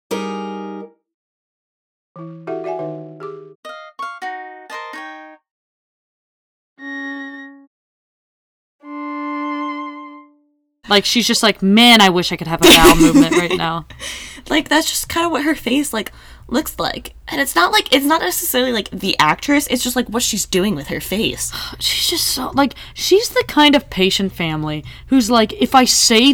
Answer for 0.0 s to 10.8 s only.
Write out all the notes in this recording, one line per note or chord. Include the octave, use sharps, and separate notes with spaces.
G3 D#4 G#4 A#4
E3 E4
E4 F#4 G4 A4 E5 F#5
F#4 D5 E5 F#5 G#5
D#3 D#4 B4 E5
G4 G#4 D6
D#5 F5
F5 C#6
D#4 F#4
A#4 C5 D#5 A5
D#4 C#5 G5
C#4 A#6
D4 C6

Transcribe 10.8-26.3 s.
Like she's just like, man, I wish I could have a bowel movement right now. Like that's just kind of what her face like looks like. And it's not like it's not necessarily like the actress, it's just like what she's doing with her face. She's just so like she's the kind of patient family who's like, if I say